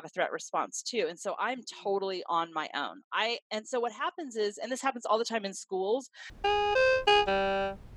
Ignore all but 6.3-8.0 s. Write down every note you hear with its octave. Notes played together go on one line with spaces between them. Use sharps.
G#4
C5
G#4
G3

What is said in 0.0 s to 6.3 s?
a threat response too and so i'm mm. totally on my own i and so what happens is and this happens all the time in schools